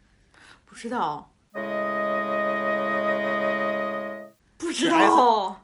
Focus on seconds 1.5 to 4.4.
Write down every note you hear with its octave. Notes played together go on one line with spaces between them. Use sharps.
A2 C#3 G#3 D#5